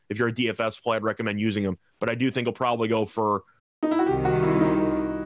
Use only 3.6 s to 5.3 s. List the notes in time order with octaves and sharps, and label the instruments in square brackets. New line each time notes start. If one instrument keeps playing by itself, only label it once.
[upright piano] D#4
E4
F#4
[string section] C2 C3 D#3 [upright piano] G4
[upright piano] F#4
E4
D#4